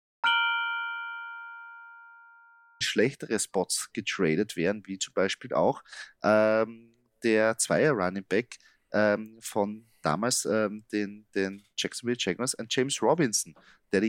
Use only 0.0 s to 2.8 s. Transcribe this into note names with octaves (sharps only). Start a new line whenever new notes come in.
A#5 F6 F#6 D7 F#7 G7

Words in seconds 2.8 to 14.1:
schlechtere Spots getradet werden, wie zum Beispiel auch ähm, der Zweier Running Back ähm, von damals ähm, den, den Jacksonville Jaguars, ein James Robinson, der die